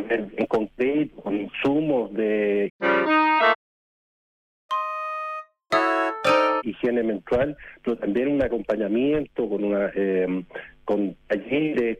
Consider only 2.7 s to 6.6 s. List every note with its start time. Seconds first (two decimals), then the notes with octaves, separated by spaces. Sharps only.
2.82 C#3 F3 G3
3.06 D#4
3.40 A3 A#3 D#4 F4 E5
4.71 D#5 C6
5.72 E4 F#4 A4 C#5 E5 D#6
6.25 D#4 A4 C5 D5 D#5 G5 F6 D#7